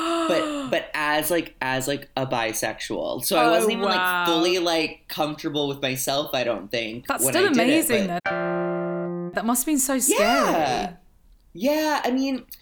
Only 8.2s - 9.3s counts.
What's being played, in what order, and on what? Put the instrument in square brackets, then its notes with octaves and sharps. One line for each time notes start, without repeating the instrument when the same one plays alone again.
[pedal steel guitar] F3 G5 [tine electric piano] D5 E5 F6